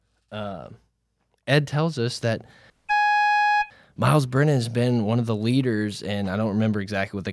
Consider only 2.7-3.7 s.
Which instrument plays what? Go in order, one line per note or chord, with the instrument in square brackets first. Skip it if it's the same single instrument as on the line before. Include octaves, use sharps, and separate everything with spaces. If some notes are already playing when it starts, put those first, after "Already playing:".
[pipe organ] G#5